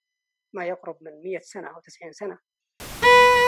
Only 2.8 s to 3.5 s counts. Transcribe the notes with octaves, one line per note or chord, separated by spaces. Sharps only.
B4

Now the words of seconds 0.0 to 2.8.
ما يقرب من 100 سنة أو 90 سنة.